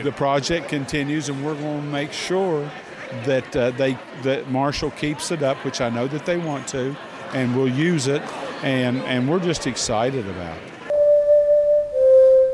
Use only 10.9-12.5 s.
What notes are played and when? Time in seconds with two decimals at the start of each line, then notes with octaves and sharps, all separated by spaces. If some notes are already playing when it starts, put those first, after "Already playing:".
Already playing: D5
11.93 C5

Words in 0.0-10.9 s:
The project continues and we're going to make sure that uh, they that Marshall keeps it up, which I know that they want to, and we'll use it, and and we're just excited about it.